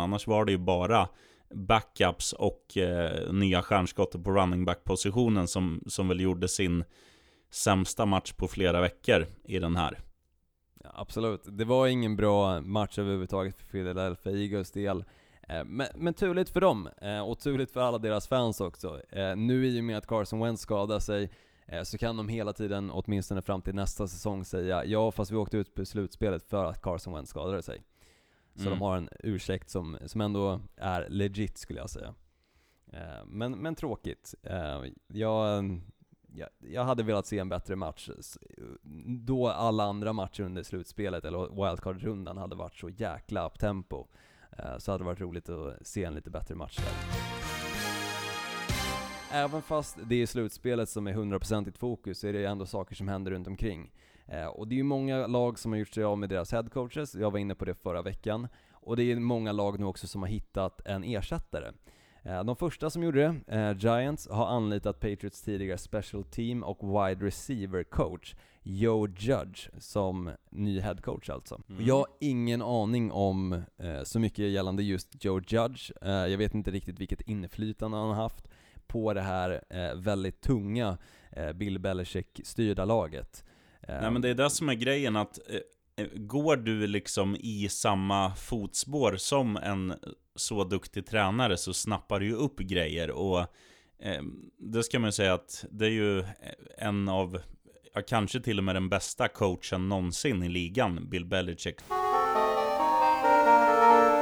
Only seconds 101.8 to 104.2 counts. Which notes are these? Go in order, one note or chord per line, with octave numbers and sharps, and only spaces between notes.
F#4 G#4
G#4
C4 A4
A3 D#5
C4 D5
D#4 C#5
C4 C5
D4 A#4
A#3 A#4
A#4
A#3 A4
A#4
D4 A4